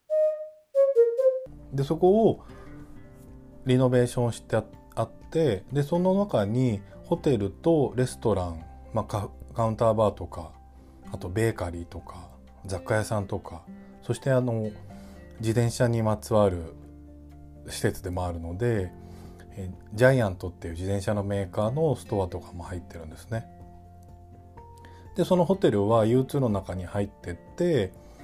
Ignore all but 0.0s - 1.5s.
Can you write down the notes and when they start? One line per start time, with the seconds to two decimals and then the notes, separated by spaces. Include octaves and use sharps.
0.10 D#5
0.75 C#5
0.96 A#4
1.18 C5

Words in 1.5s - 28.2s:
でそこをリノベーションしてあってでその中にホテルとレストラン、まあ、カウンターバーとかあとベーカリーとか雑貨屋さんとかそしてあの自転車にまつわる施設でもあるのでえジャイアントっていう自転車のメーカーのストアとかも入ってるんですね。でそのホテルは U2 の中に入ってって